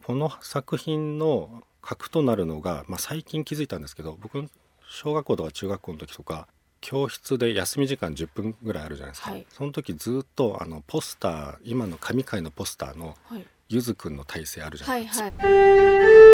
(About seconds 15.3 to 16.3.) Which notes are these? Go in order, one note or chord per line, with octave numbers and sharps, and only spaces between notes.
G4
A4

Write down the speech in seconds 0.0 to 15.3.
この作品の核となるのが、まあ、最近気づいたんですけど僕小学校とか中学校の時とか 教室で休み時間10分ぐらいあるじゃないですか、はい。その時ずっとあのポスター今の神回のポスターのはい、ゆずくんの体勢あるじゃないですか、はいはい。